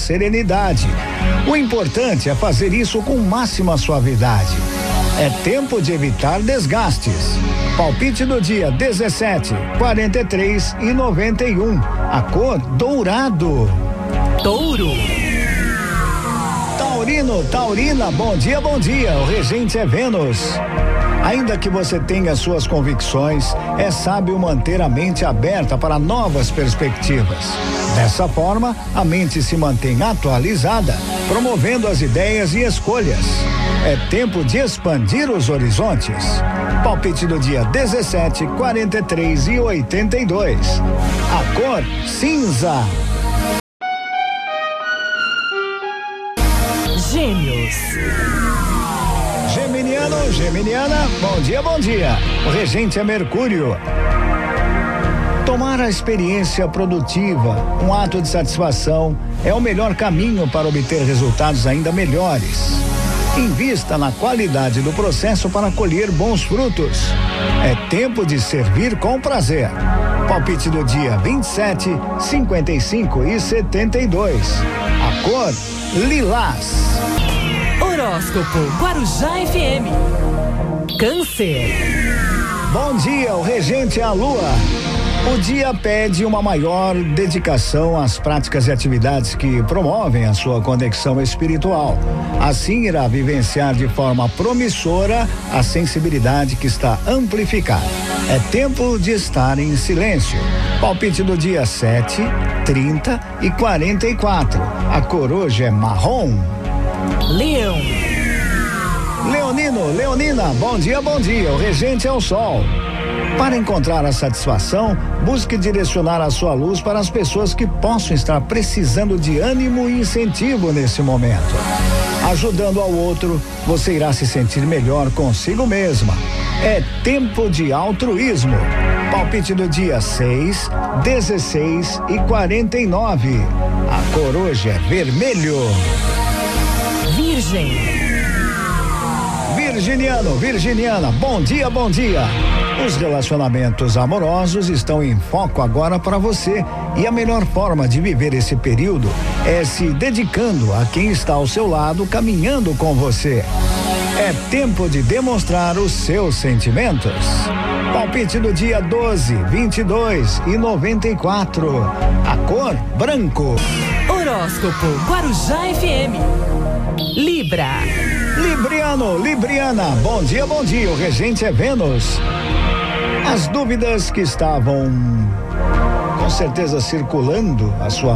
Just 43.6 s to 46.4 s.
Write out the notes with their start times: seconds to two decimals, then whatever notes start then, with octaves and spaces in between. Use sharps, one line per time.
43.82 F#5
44.16 G5
44.50 D#5
44.83 F#6
45.17 F6
45.53 G4
45.85 G#5